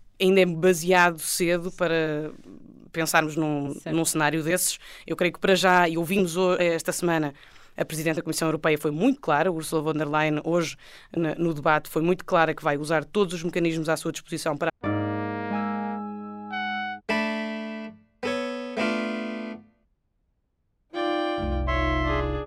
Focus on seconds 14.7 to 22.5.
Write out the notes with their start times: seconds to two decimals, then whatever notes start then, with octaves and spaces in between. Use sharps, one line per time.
14.84 G#2 A#3 D5
15.50 G#3 G#5 E6
16.52 F#5
17.09 A3 D4 A5 B5
18.23 B3 A4 C#5
18.77 A3 B3 D4 F4
20.94 D#4 F4 D5 G5
21.38 F1 C2
21.67 D#4 F4 C#5 E5 C6
22.04 D4 G#4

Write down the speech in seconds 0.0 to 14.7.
ainda é baseado cedo para pensarmos num, num cenário desses. Eu creio que para já, e ouvimos esta semana a Presidente da Comissão Europeia foi muito clara, Ursula von der Leyen, hoje no debate, foi muito clara que vai usar todos os mecanismos à sua disposição para